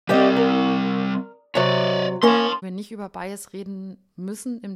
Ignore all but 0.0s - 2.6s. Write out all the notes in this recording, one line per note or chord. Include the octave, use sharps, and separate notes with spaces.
G3 C4 G4 D5 D#5
A#4
C3 F#3 C#5 D5
A#3 C#4 C#5 A5 C6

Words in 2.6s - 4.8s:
wir nicht über Bias reden müssen im